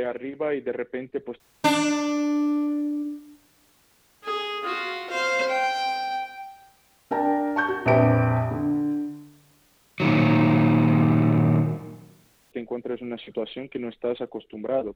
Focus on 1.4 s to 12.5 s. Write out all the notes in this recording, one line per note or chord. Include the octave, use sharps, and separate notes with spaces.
D4
G#4
F4 F#4
C5 F5
G5
D4 A#4 G5 A5
A5 C#6 G6
F#4
A#1 F2 G4 B4 D7
D3
A#2 D#3 F#3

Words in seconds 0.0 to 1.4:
arriba y de repente pues